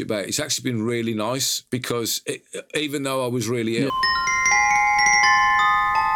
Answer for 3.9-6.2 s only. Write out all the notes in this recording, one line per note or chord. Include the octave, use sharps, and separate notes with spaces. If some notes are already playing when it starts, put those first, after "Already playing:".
Already playing: C6
A#6
F6
C7
C7
G#5 B6
C#7
C7
G#5
B6
C7
B6
C6 A6
D#6
A5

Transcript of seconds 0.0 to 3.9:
you about. It's actually been really nice because it, even though I was really ill.